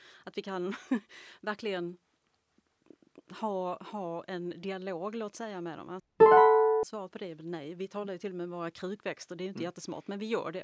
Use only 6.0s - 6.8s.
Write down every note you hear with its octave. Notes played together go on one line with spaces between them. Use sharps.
A4
C6
F#5
B5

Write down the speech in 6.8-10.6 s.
Svaret på det är nej. Vi talar ju till och med våra krukväxter, det är inte jättesmart, men vi gör det.